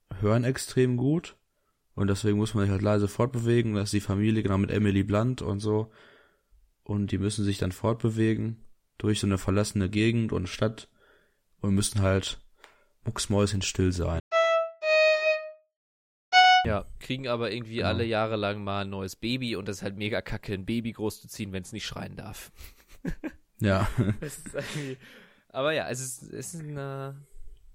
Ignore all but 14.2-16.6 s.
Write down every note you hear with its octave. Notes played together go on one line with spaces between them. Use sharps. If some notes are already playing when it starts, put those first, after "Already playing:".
E5
D#5
F#5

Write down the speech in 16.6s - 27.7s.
Ja, kriegen aber irgendwie genau. alle Jahre lang mal ein neues Baby und das ist halt mega kacke, ein Baby großzuziehen, wenn es nicht schreien darf. ja. aber ja, es ist, es ist ein, äh,